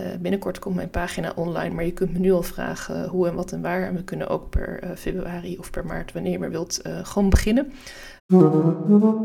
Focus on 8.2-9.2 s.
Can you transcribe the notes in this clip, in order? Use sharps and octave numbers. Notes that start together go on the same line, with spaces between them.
F#3
D#3
D#3
E3
G#3
A3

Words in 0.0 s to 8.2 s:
binnenkort komt mijn pagina online, maar je kunt me nu al vragen hoe en wat en waar. En we kunnen ook per uh, februari of per maart, wanneer je maar wilt, uh, gewoon beginnen.